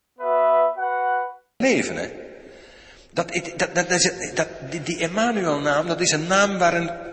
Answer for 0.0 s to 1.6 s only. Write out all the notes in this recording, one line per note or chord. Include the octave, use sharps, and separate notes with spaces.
B3 F#4 B4 E5
F#4 B4 F#5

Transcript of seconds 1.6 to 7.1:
leven. Hè? Dat, dat, dat, dat, die, die Emmanuel-naam, dat is een naam waar een